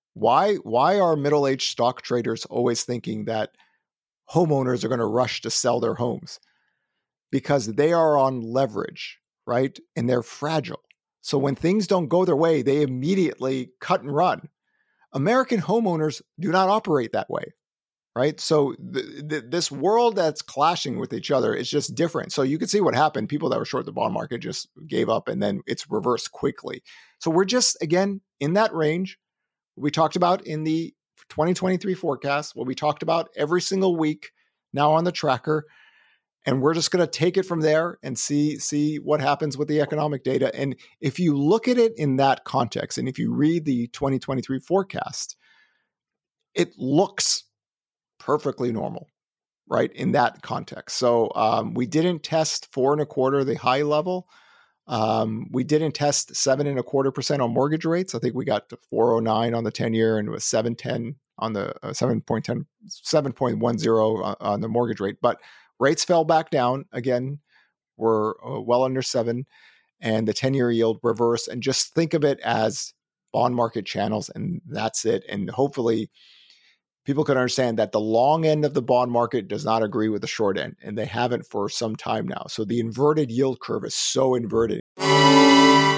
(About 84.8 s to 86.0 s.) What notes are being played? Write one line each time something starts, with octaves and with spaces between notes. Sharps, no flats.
D3 G3 A3 C#4 B5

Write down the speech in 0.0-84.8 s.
why why are middle-aged stock traders always thinking that homeowners are going to rush to sell their homes because they are on leverage, right? And they're fragile. So when things don't go their way, they immediately cut and run. American homeowners do not operate that way right? So th- th- this world that's clashing with each other is just different. So you can see what happened. People that were short the bond market just gave up, and then it's reversed quickly. So we're just again in that range we talked about in the 2023 forecast. What we talked about every single week now on the tracker. And we're just going to take it from there and see see what happens with the economic data. And if you look at it in that context, and if you read the 2023 forecast, it looks perfectly normal, right? In that context. So um, we didn't test four and a quarter, the high level. Um, we didn't test seven and a quarter percent on mortgage rates. I think we got to 409 on the 10 year and was 710 on the uh, 7.10, 7.10 on the mortgage rate. But rates fell back down again. We're uh, well under seven and the 10 year yield reverse. And just think of it as bond market channels and that's it. And hopefully, people can understand that the long end of the bond market does not agree with the short end, and they haven't for some time now. So the inverted yield curve is so inverted.